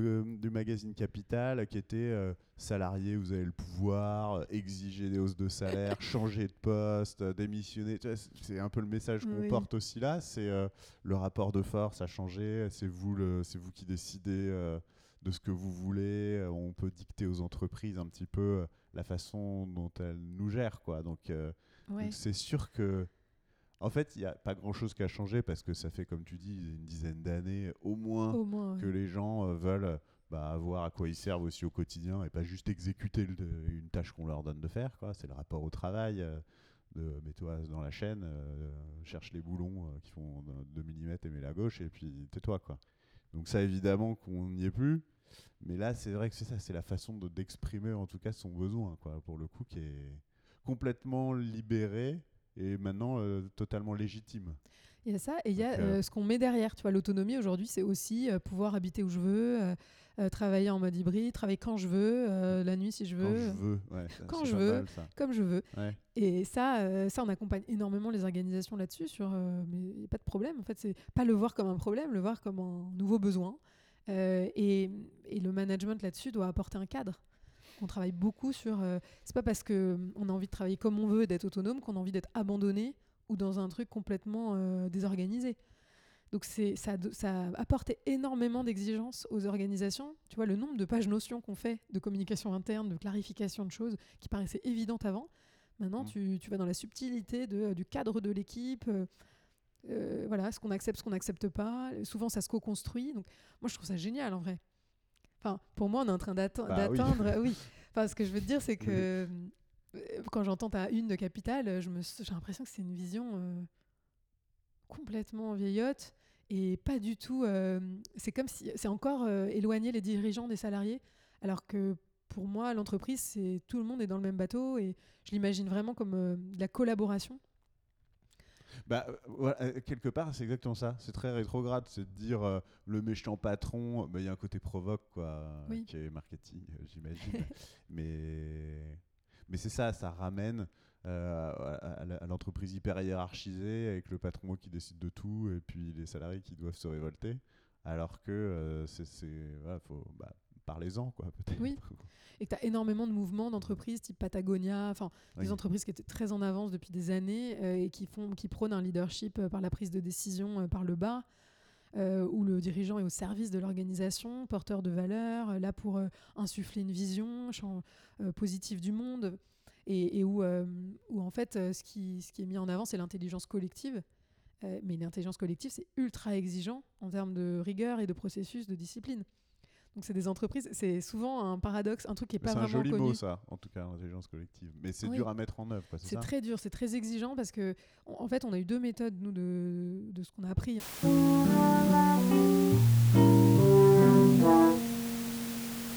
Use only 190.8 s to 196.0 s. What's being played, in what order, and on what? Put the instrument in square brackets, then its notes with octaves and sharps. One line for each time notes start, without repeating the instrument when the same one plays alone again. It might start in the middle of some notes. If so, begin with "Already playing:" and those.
[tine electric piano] E3 [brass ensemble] C#4
[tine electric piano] G3 A#3 [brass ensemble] D4
[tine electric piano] F#3 [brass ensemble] D4
[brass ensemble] B3
[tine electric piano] C#4 G4
A#2
G3 C#4 E4 A#4
[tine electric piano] C#3 [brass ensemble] G3
[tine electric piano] F#3 B3
[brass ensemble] E3 [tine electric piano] A#3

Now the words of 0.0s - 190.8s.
euh, du magazine Capital qui était euh, salarié, vous avez le pouvoir, euh, exiger des hausses de salaire, changer de poste, démissionner. C'est- un peu le message qu'on Oui. porte aussi là. C'est euh, le rapport de force a changé. C'est vous, le, c'est vous qui décidez. euh, de ce que vous voulez, on peut dicter aux entreprises un petit peu la façon dont elles nous gèrent, quoi. Donc, Ouais. donc c'est sûr que, en fait, il n'y a pas grand-chose qui a changé parce que ça fait, comme tu dis, une dizaine d'années au moins Au moins. que les gens euh, veulent bah, voir à quoi ils servent aussi au quotidien et pas juste exécuter le- une tâche qu'on leur donne de faire. C'est le rapport au travail. euh, de mets-toi dans la chaîne, euh, cherche les boulons euh, qui font 2 mm et mets-la à gauche et puis tais-toi quoi. Donc ça évidemment qu'on n'y est plus, mais là c'est vrai que c'est ça, c'est la façon de- d'exprimer en tout cas son besoin quoi, pour le coup qui est complètement libéré et maintenant euh, totalement légitime. Il y a ça, et il y a euh, euh, ce qu'on met derrière. Tu vois, l'autonomie aujourd'hui, c'est aussi euh, pouvoir habiter où je veux, travailler en mode hybride, travailler quand je veux, la nuit si je veux, Quand je veux, ouais, ça, Quand je veux. mal, comme je veux. Ouais. Et ça, ça, on accompagne énormément les organisations là-dessus. Sur, mais il n'y a pas de problème. En fait, c'est pas le voir comme un problème, le voir comme un nouveau besoin. Et, et le management là-dessus doit apporter un cadre. On travaille beaucoup sur. euh, c'est pas parce que hum, on a envie de travailler comme on veut, d'être autonome, qu'on a envie d'être abandonné ou dans un truc complètement euh, désorganisé. Donc c'est ça, ça apporte énormément d'exigences aux organisations. Tu vois le nombre de pages notions qu'on fait de communication interne, de clarification de choses qui paraissaient évidentes avant. Maintenant, Mm. tu, tu vas dans la subtilité de, du cadre de l'équipe. euh, euh, voilà, ce qu'on accepte, ce qu'on n'accepte pas. Souvent, ça se co-construit. Donc, moi, je trouve ça génial en vrai. Enfin, pour moi, on est en train Bah oui. d'atteindre. oui. Enfin, ce que je veux te dire, c'est que euh, quand j'entends ta une de Capital, j'ai l'impression que c'est une vision euh, complètement vieillotte et pas du tout. euh, c'est comme si c'est encore euh, éloigner les dirigeants des salariés, alors que pour moi, l'entreprise, c'est tout le monde est dans le même bateau et je l'imagine vraiment comme de la collaboration. Bah, euh, voilà, euh, quelque part, c'est exactement ça. C'est très rétrograde. C'est de dire euh, le méchant patron, bah, il y a un côté provoque, quoi, Oui. qui est marketing, j'imagine. Mais mais c'est ça, ça ramène euh, à, à l'entreprise hyper hiérarchisée avec le patron qui décide de tout et puis les salariés qui doivent se révolter. Alors que euh, c'est, voilà, faut, bah, parlez-en, quoi, peut-être. Oui. Et que tu as énormément de mouvements d'entreprises type Patagonia, enfin, des entreprises qui étaient très en avance depuis des années euh, et qui, font, qui prônent un leadership euh, par la prise de décision euh, par le bas, où le dirigeant est au service de l'organisation, porteur de valeurs, là pour insuffler une vision champ- positive du monde, et, et où, où en fait, ce qui, ce qui est mis en avant, c'est l'intelligence collective. Mais l'intelligence collective, c'est ultra exigeant en termes de rigueur et de processus, de discipline. Donc c'est des entreprises, c'est souvent un paradoxe, un truc qui est Mais pas C'est un vraiment joli connu. mot, ça, en tout cas, l'intelligence collective. Mais c'est Oui. dur à mettre en œuvre, c'est très dur, c'est très exigeant parce que, en en fait, on a eu deux méthodes, nous, de, de ce qu'on a appris